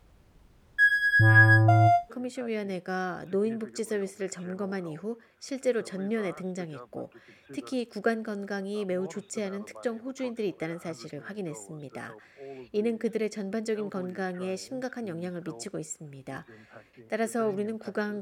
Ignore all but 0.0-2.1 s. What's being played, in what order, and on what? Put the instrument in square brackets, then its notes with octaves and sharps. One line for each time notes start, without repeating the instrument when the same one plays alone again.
[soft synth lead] G#6
[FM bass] A2
[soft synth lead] F5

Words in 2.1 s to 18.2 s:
Commission 위원회가 노인 복지 서비스를 점검한 이후 실제로 전면에 등장했고 특히 구강 건강이 매우 좋지 않은 특정 호주인들이 있다는 사실을 확인했습니다. 이는 그들의 전반적인 건강에 심각한 영향을 미치고 있습니다. 따라서 우리는 구강